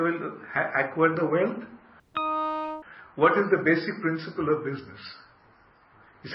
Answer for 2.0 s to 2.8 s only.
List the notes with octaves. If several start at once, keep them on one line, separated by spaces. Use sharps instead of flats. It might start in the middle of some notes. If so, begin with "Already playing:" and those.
D#4 D#6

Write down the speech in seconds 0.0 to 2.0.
will ha- acquire the wealth?